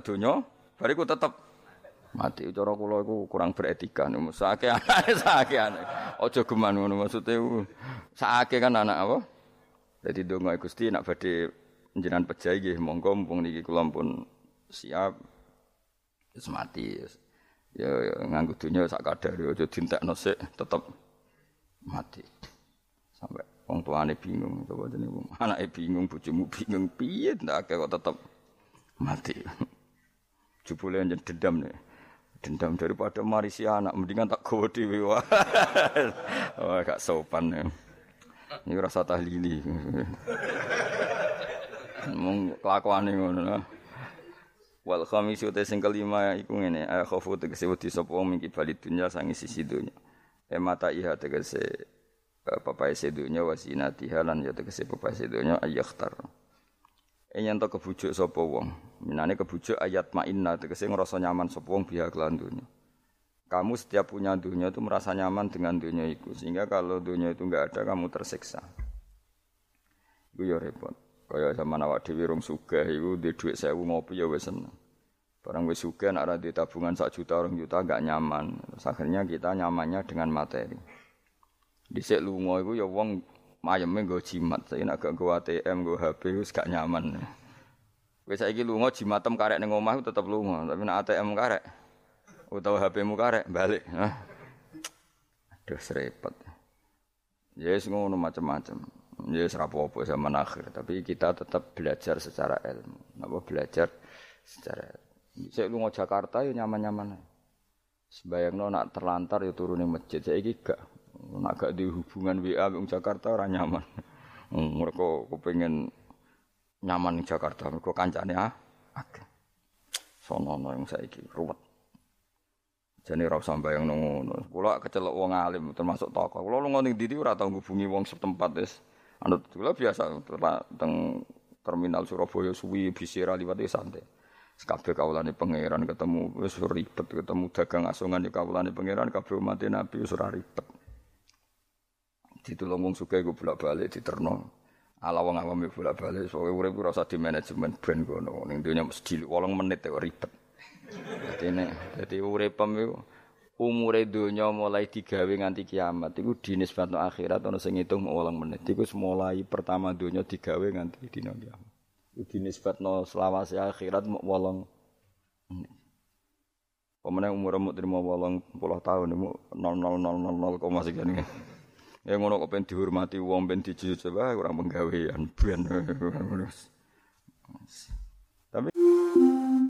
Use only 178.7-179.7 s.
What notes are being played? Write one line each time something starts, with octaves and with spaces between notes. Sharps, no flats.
F4
C4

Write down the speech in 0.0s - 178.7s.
dunia Bariku tetep mati cara kula iku kurang beretika niku. Sake anake sake anake. Aja geman ngono maksude sake kan anak apa? Dadi donga Gusti nak badhe njenengan pejai nggih monggo mumpung niki kula pun siap wis mati. Ya, ya nganggo dunya sak kadare aja dintekno sik tetep mati. Sampai wong tuane bingung coba jenenge anake bingung bojomu bingung piye ndak kok tetep mati. jebule njen dendam nih. Dendam daripada marisi anak mendingan tak gowo dhewe wah. Gak sopan ya. Ini rasa tahlili. Mung kelakuane ngono. Wal khamisu te sing kelima iku ngene, ay khofu tegese wedi sapa wong mingki bali dunya sangi sisi dunya. E mata iha tegese papai sedunya wasinatiha lan ya tegese papai sedunya ayakhtar. Enyen to kebujuk sapa wong. Minane kebujuk ayat ma'inna tegese ngrasa nyaman sapa wong biha kelan dunya. Kamu setiap punya dunia itu merasa nyaman dengan dunia itu sehingga kalau dunia itu enggak ada kamu tersiksa. Iku ya repot. Kaya sama awak dhewe rong sugih iku di dhuwit 1000 ngopi ya wis seneng. Barang wis sugih nek ora tabungan sak juta orang juta enggak nyaman. Akhirnya kita nyamannya dengan materi. Dhisik lunga iku ya wong mayeme nggo jimat. Saya nak gak nggo ATM, nggo HP wis gak nyaman. Wis saiki lunga jimatem karek ning omah tetep lunga, tapi nak ATM karek utawa HP-mu karek balik. Aduh repot. Ya yes, ngono macam-macam. Ya yes, rapopo zaman akhir, tapi kita tetap belajar secara ilmu. Napa belajar secara Saya lunga Jakarta ya nyaman-nyaman. Sebayangno nak terlantar ya ning masjid. Saiki gak Nak gak di hubungan WA wong Jakarta ora nyaman. Hmm, mereka kepengin nyaman di Jakarta, mereka kancane ah. Sono-sono yang saiki ruwet. Jadi ora usah bayang ngono. Kula kecelok wong alim termasuk tokoh. Kula lunga ning ndi ora tau hubungi wong setempat wis. Anut kula biasa teng terminal Surabaya suwi bisira liwat santai. Kabeh kawulane pangeran ketemu wis ribet ketemu dagang asongan di kawulane pangeran kabeh umat Nabi wis ora ribet ditulung wong sugih iku bolak-balik diterno. Ala wong awam bolak-balik soalnya urip ora usah di manajemen brand kono ning donya mesti 8 menit kok ribet. Dadi nek dadi uripem iku umure donya mulai digawe nganti kiamat. Iku dinisbatno akhirat ana sing ngitung wolong menit. Iku mulai pertama donya digawe nganti dina kiamat. Iku dinisbatno selawase akhirat mau wolong menit. Pemenang umur mu terima wolong puluh tahun ini nol nol nol nol nol koma sekian. Ya ngono kok pengen dihormati wong pengen dijujuk coba kurang penggawean ben. Tapi